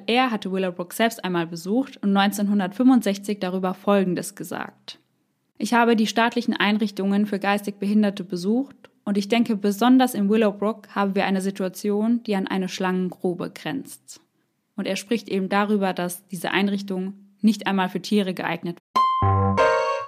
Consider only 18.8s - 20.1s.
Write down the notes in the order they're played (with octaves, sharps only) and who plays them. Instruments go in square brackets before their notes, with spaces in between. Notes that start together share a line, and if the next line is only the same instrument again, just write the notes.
[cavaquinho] C6
[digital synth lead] G2
[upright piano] A#4 C5 D#5 [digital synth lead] C#5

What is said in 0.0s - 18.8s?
er hatte Willowbrook selbst einmal besucht und 1965 darüber Folgendes gesagt. Ich habe die staatlichen Einrichtungen für geistig Behinderte besucht und ich denke, besonders in Willowbrook haben wir eine Situation, die an eine Schlangengrube grenzt. Und er spricht eben darüber, dass diese Einrichtung nicht einmal für Tiere geeignet